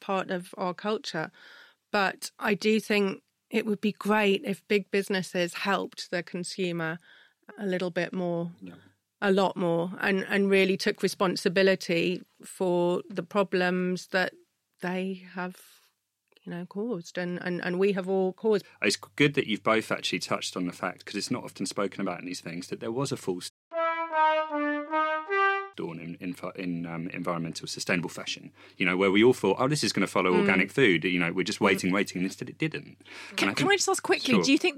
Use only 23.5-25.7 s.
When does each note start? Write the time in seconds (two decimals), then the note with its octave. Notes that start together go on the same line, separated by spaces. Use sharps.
23.74 E4
24.12 D#4
24.51 D4
24.89 D#4
25.29 G4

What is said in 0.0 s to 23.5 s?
part of our culture. But I do think it would be great if big businesses helped the consumer a little bit more, a lot more, and, and really took responsibility for the problems that they have, you know, caused and, and, and we have all caused. It's good that you've both actually touched on the fact because it's not often spoken about in these things that there was a false